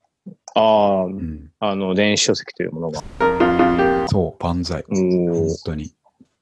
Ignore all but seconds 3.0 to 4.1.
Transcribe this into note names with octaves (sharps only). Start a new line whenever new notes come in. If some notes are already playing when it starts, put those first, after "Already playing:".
F2 A#4
F2 F4
F2 F4
A#3 G4